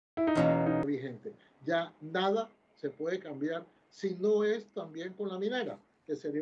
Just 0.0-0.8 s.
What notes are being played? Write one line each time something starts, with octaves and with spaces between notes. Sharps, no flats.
E4
D#4
E2 B2 A#3 C#4
D#4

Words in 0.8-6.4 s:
vigente. Ya nada se puede cambiar si no es también con la minera que sería